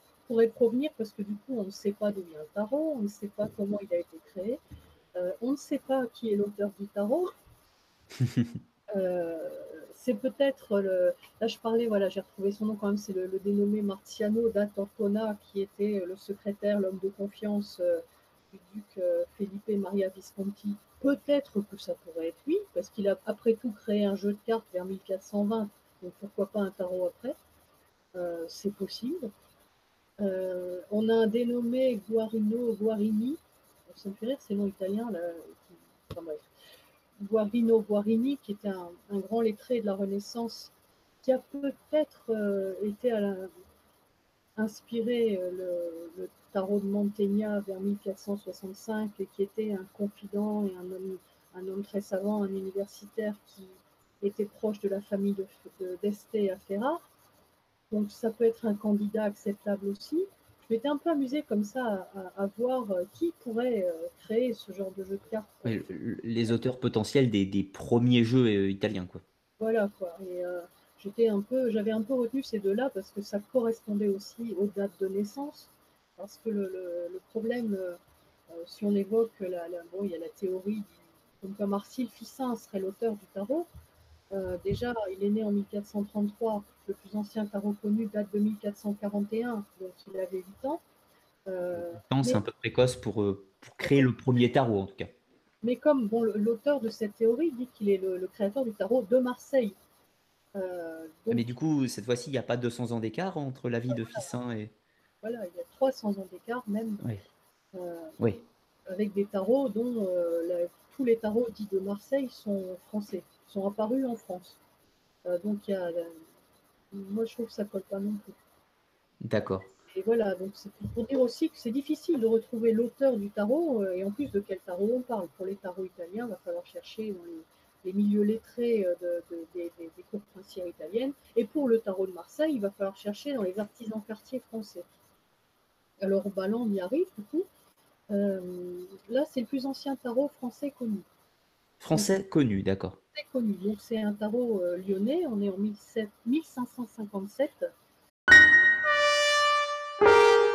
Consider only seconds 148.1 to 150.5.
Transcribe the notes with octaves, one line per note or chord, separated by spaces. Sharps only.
F#6 A#6
D5
G4 G#4 A#4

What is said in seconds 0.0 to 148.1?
pourrait provenir, parce que du coup, on ne sait pas d'où vient le tarot, on ne sait pas comment il a été créé, euh, on ne sait pas qui est l'auteur du tarot. Euh, c'est peut-être le. Là, je parlais, voilà, j'ai retrouvé son nom quand même, c'est le, dénommé Marciano da Tortona, qui était le secrétaire, l'homme de confiance euh, du duc Felipe Maria Visconti. Peut-être que ça pourrait être lui, parce qu'il a après tout créé un jeu de cartes vers 1420, donc pourquoi pas un tarot après? C'est possible. on a un dénommé Guarino Guarini, ça me fait rire ces noms italiens. Là, Guarino Guarini, qui était un, grand lettré de la Renaissance, qui a peut-être euh, été à inspiré euh, le, tarot de Mantegna vers 1465 et qui était un confident et un homme, un homme très savant, un universitaire qui était proche de la famille d'Este de, et Ferrare. Donc ça peut être un candidat acceptable aussi je m'étais un peu amusé comme ça à, voir euh, qui pourrait euh, créer ce genre de jeu de cartes. les auteurs potentiels des, premiers jeux euh, italiens, quoi. Voilà, quoi. Et j'étais un peu, j'avais un peu retenu ces deux-là parce que ça correspondait aussi aux dates de naissance. Parce que le, problème, si on évoque la, bon, il y a la théorie comme comme Arcile Fissin serait l'auteur du tarot. Déjà, il est né en 1433 le plus ancien tarot connu date de 1441, donc il avait 8 ans. Euh, c'est un peu précoce pour, euh, pour, créer le premier tarot, en tout cas. Mais comme bon, l'auteur de cette théorie dit qu'il est le, créateur du tarot de Marseille. Euh, mais du coup, cette fois-ci, il n'y a pas 200 ans d'écart entre la vie de Fissin et. Voilà, il y a 300 ans d'écart même. Oui. oui. Avec des tarots dont tous les tarots dits de Marseille sont français, sont apparus en France. donc il y a moi je trouve que ça colle pas non plus. D'accord. Et voilà, donc c'est pour dire aussi que c'est difficile de retrouver l'auteur du tarot, euh, et en plus de quel tarot on parle. Pour les tarots italiens, il va falloir chercher dans les, milieux lettrés euh, des, cours princières italiennes. Et pour le tarot de Marseille, il va falloir chercher dans les artisans quartiers français. Alors, Ballan on y arrive, du coup. Euh, là, c'est le plus ancien tarot français connu. Français connu, d'accord. Connu. Donc c'est un tarot lyonnais, on est en 1557.